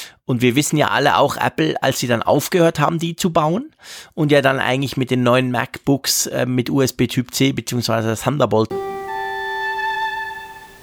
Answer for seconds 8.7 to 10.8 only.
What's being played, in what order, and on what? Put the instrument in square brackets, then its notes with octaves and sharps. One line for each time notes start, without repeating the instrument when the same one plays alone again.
[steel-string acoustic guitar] G4
[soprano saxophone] A5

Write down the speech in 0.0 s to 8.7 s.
Und wir wissen ja alle auch Apple, als sie dann aufgehört haben, die zu bauen und ja dann eigentlich mit den neuen MacBooks äh, mit USB Typ C beziehungsweise Thunderbolt